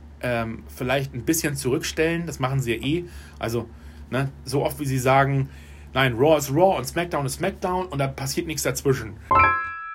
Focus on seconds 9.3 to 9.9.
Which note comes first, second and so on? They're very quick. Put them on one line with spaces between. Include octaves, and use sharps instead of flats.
C6 E6 D7 G#6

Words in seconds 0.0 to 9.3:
ähm, vielleicht ein bisschen zurückstellen, das machen sie ja eh. Also, ne, so oft wie sie sagen, nein, Raw ist Raw und SmackDown ist SmackDown und da passiert nichts dazwischen.